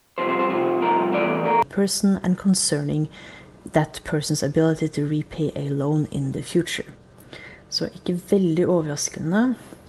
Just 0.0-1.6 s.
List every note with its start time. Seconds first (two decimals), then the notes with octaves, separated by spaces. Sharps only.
0.18 C2 C3 F3 C5
0.29 C5
0.39 C5
0.50 C2 C3 F3
0.81 C2 C3 F3 A#4
1.13 E2 E3 A3 D5
1.45 A3 A#4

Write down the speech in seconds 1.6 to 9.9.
person and concerning that person's ability to repay a loan in the future. Så ikke veldig overraskende